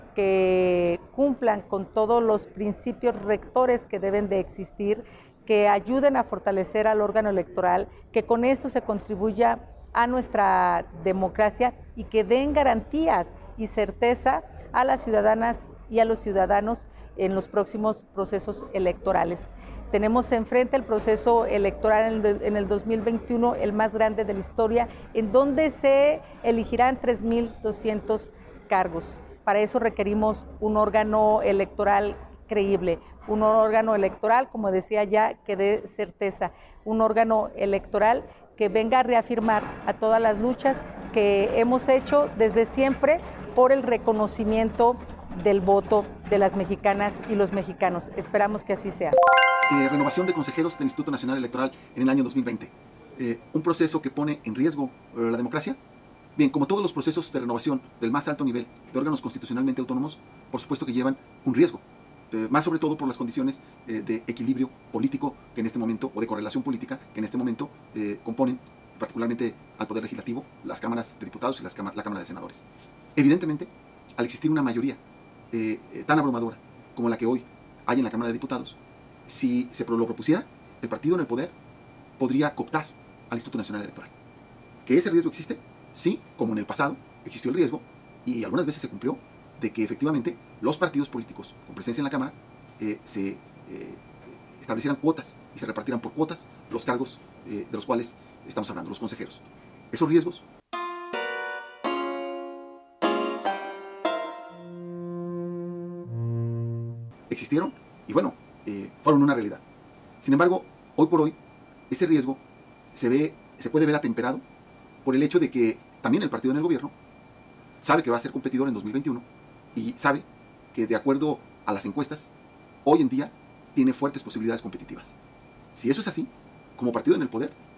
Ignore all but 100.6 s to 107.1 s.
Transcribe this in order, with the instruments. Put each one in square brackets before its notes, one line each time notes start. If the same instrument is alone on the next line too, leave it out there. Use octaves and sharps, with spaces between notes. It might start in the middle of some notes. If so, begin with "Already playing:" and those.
[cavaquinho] F4 D#6
F#4 A#4 B4 D5
[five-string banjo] C#4 F4 G#4
G#3 A#3 C#4 F4 G#4
G3 G5
A#4 C5 E5 F5
[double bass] F3
A#2